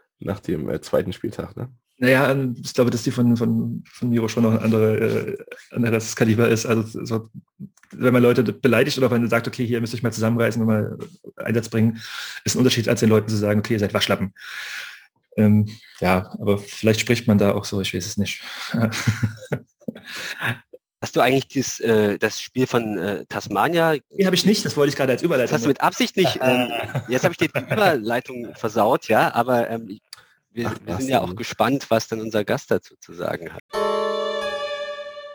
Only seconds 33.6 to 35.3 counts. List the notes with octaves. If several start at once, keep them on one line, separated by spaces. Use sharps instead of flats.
G#3 F#4 A4 D5
G#5